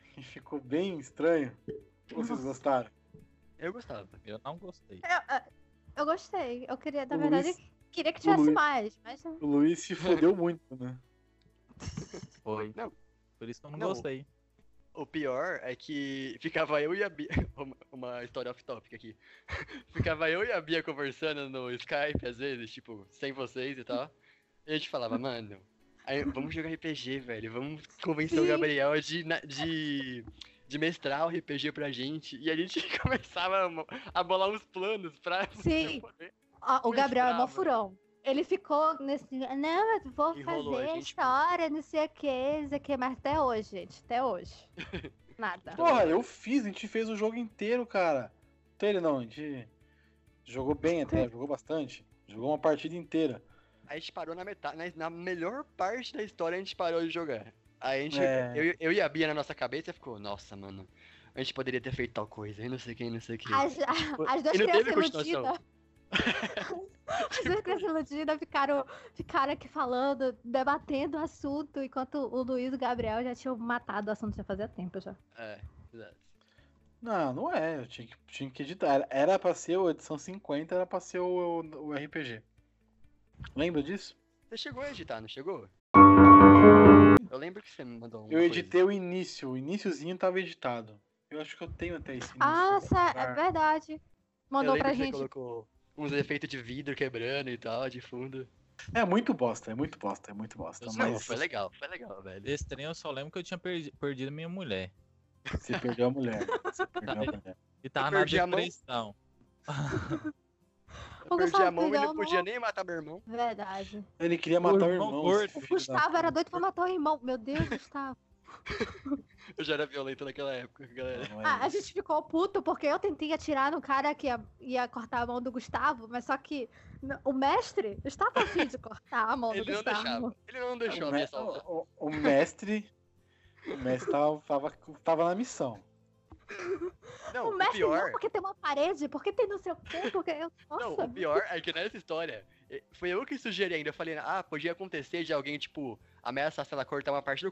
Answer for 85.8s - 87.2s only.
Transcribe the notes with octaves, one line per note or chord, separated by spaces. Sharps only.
G2 C#6
G2
C#6
G2
C6
G#3
G2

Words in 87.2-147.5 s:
Eu lembro que você me mandou uma Eu coisa. editei o início. O iniciozinho tava editado. Eu acho que eu tenho até esse início. Ah, sé- é Ah. verdade. Eu Mandou pra que você gente. colocou uns efeitos de vidro quebrando e tal, de fundo. É muito bosta, é muito bosta, é muito bosta. Não, Mas foi legal, foi legal, velho. Desse trem eu só lembro que eu tinha perdi- perdido minha mulher. você perdeu a mulher. Você perdeu a mulher. E tava na perdi a mão. depressão. Eu perdi Gustavo a mão e não podia nem matar meu irmão. Verdade. Ele queria matar o irmão irmão. esse O Gustavo era doido pra matar o irmão. Meu Deus, Gustavo. Eu já era violento naquela época, galera. Não é Ah, a gente ficou puto porque eu tentei atirar no cara que ia, ia cortar a mão do Gustavo, mas só que o mestre estava afim de cortar a mão do Ele não Gustavo. deixava. Ele não deixou o, me- salvar. o- o mestre. O mestre tava, tava, tava na missão. Não, o o mestre pior. não, porque tem uma parede, porque tem não sei o quê, porque eu. Não, Nossa, o pior é que nessa história, eh, foi eu que sugeri ainda. Eu falei, ah, podia acontecer de alguém, tipo, ameaçar, sei lá, cortar uma parte do